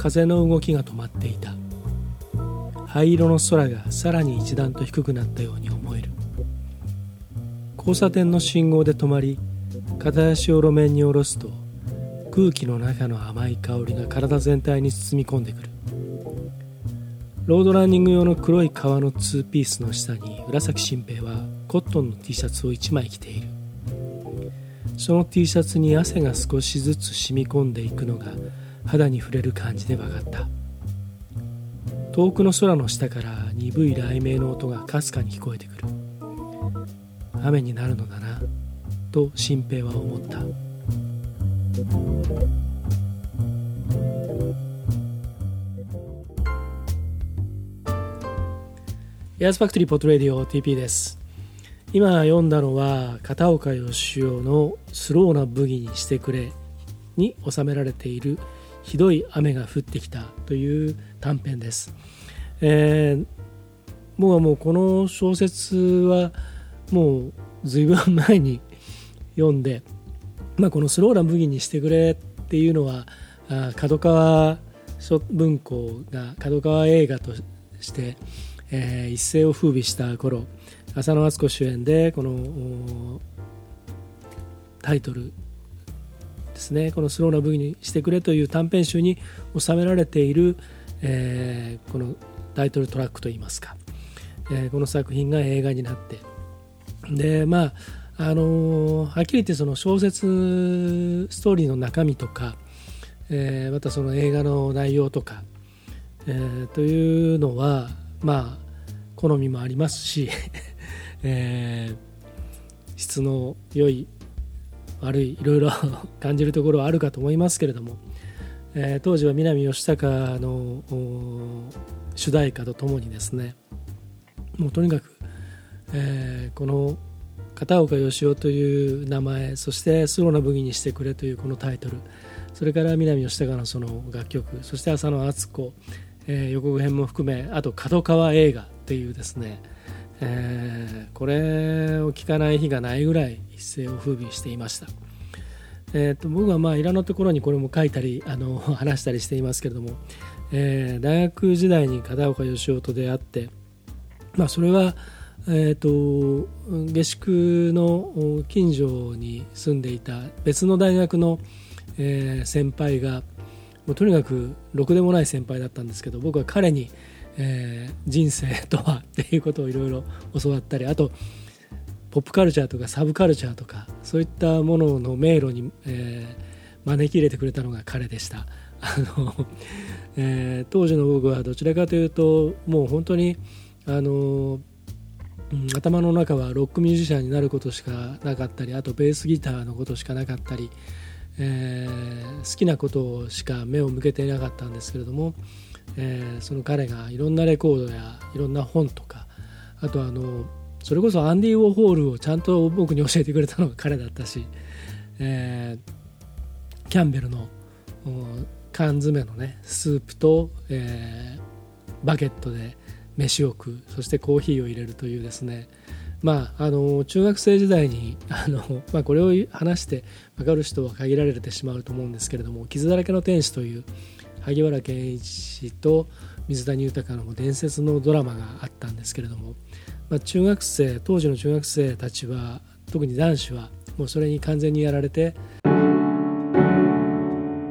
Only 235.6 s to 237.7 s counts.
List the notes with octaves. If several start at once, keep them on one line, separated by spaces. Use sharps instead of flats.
D3 F#3 A3 C#4 F#4
D3 F#3 A3 C#4 F#4